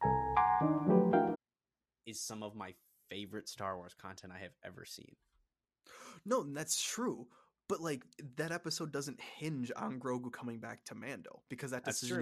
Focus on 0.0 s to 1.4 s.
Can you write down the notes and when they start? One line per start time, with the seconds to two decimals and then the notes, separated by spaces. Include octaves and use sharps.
0.01 C2 A4 G#5 A#5
0.37 F#5 G#5 A#5 C6 D6
0.61 D#3 D4 D#4
0.87 F3 F#3 A3 G4 B4
1.13 D4 E4 F#4 A#4 F5 G5